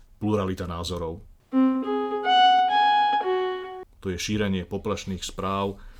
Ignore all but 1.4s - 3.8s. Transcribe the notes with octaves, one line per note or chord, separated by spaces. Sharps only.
C4
G#4
F#5
G#5
F#4